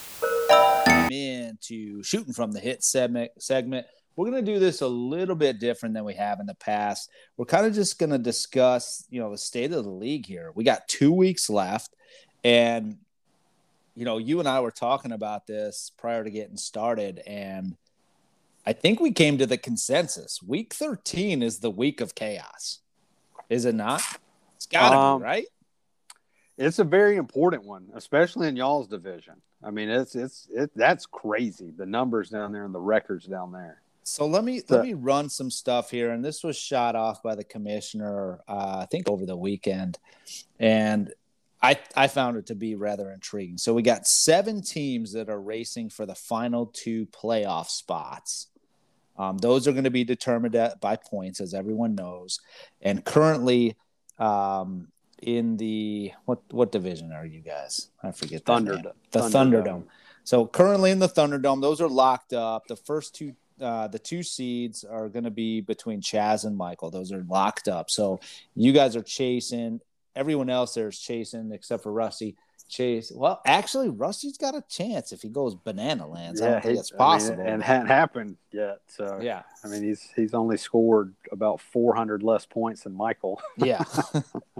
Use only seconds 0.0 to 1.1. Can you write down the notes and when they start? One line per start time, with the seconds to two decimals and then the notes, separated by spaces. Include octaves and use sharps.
0.22 A#4 C5
0.49 D5 E5 G5 B5 E6
0.86 E2 A6 C#7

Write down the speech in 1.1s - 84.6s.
in to shooting from the hit segment. Segment. We're gonna do this a little bit different than we have in the past. We're kind of just gonna discuss, you know, the state of the league here. We got two weeks left, and you know, you and I were talking about this prior to getting started, and I think we came to the consensus. Week 13 is the week of chaos. Is it not? It's gotta Um, be, right? It's a very important one, especially in y'all's division. I mean, it's it's it that's crazy. The numbers down there and the records down there. So let me So- let me run some stuff here, and this was shot off by the commissioner, uh, I think over the weekend, and I I found it to be rather intriguing. So we got seven teams that are racing for the final two playoff spots. Um, those are going to be determined at, by points, as everyone knows, and currently, um, in the what what division are you guys? I forget. Thunder- the Thunderdome. Thunderdome. So currently in the Thunderdome, those are locked up. The first two, uh, the two seeds are going to be between Chaz and Michael. Those are locked up. So you guys are chasing. Everyone else there is chasing except for Rusty. Chase. Well, actually, Rusty's got a chance if he goes banana lands. I don't think it's I mean, possible. and hadn't happened yet. So yeah, I mean, he's he's only scored about 400 less points than Michael. yeah.